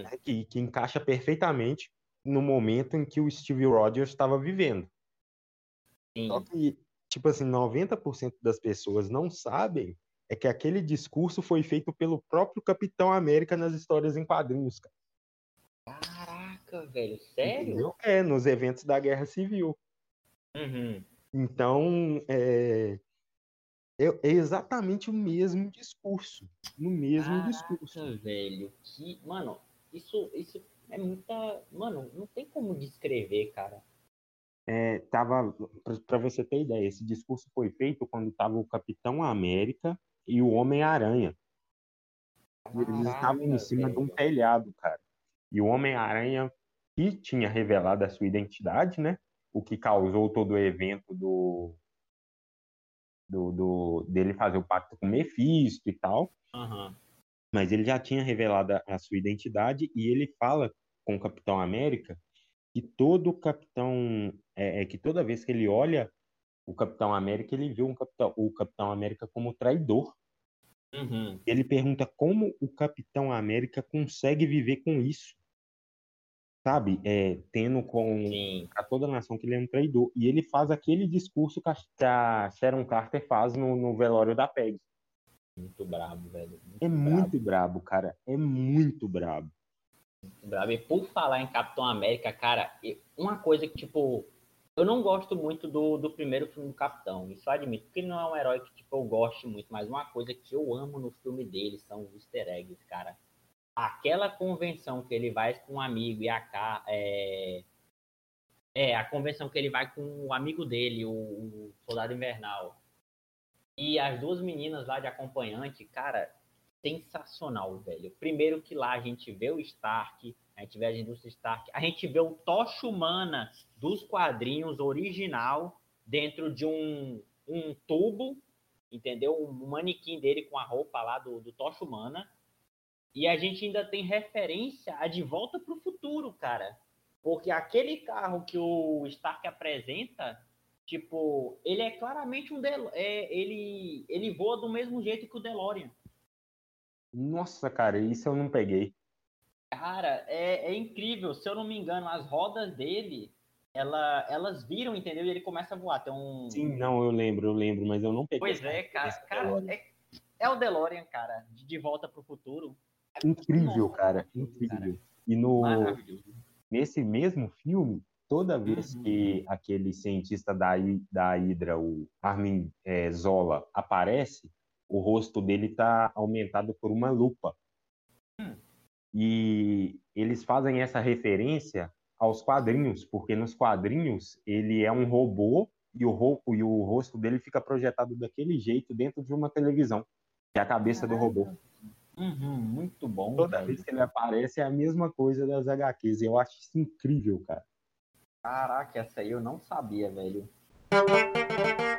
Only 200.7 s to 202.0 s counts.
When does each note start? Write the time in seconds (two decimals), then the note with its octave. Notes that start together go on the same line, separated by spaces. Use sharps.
200.92 G3
201.07 G3
201.13 A3
201.35 A#3
201.50 A3
201.58 G3
201.64 A3
201.79 A#3